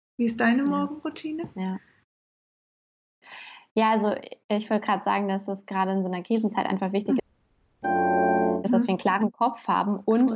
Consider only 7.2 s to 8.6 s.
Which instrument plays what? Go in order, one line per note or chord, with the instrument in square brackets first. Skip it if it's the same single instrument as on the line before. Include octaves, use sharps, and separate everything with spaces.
[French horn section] F#2 A3 [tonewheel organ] D4 F4 [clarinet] G5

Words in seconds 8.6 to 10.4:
ist, dass wir einen klaren Kopf haben und cool.